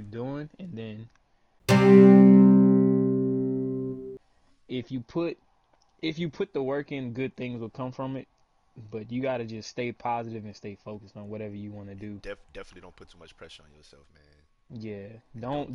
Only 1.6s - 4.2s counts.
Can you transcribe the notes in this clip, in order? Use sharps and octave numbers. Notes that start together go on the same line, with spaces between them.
C3 G3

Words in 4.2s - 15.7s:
if you put if you put the work in, good things will come from it. But you gotta just stay positive and stay focused on whatever you wanna do. def- definitely don't put too much pressure on yourself, man. Yeah. Don't